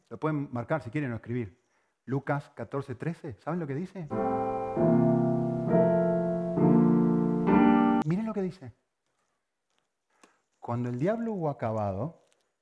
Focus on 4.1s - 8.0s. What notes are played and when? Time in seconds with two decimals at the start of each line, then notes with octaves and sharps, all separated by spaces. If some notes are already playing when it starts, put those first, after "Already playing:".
Already playing: A2 G3 C4
4.76 C3 E3 A#3 F4
5.67 F3 A3 E4 A#4
6.57 D3 F3 A#3
7.47 G3 A#3 D4